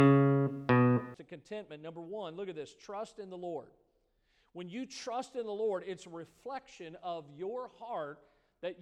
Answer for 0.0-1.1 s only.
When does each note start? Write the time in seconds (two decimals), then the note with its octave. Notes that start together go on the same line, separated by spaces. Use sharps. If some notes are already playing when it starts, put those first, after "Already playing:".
Already playing: C#3
0.69 B2